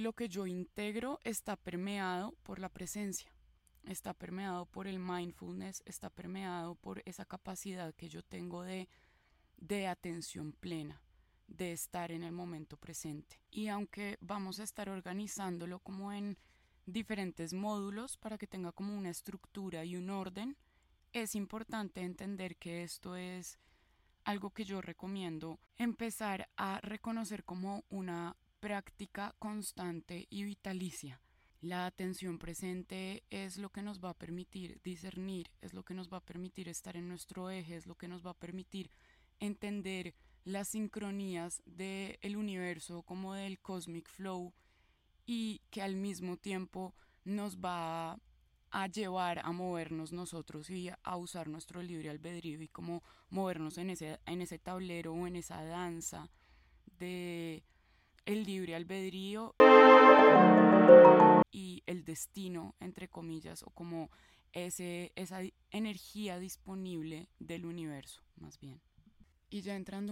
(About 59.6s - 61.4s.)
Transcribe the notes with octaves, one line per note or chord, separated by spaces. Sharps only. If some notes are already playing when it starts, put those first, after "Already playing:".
Already playing: C4 D#4 A4 C5
D5
D#5
D5
F#5
D#3 F#3 A3 D#5
D#5
D5
C5
A#5
A5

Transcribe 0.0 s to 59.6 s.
y lo que yo integro está permeado por la presencia, está permeado por el mindfulness, está permeado por esa capacidad que yo tengo de, de atención plena de estar en el momento presente. Y aunque vamos a estar organizándolo como en diferentes módulos para que tenga como una estructura y un orden, es importante entender que esto es algo que yo recomiendo empezar a reconocer como una práctica constante y vitalicia. La atención presente es lo que nos va a permitir discernir, es lo que nos va a permitir estar en nuestro eje, es lo que nos va a permitir entender las sincronías del universo como del cosmic flow y que al mismo tiempo nos va a llevar a movernos nosotros y a usar nuestro libre albedrío y como movernos en ese, en ese tablero o en esa danza de el libre albedrío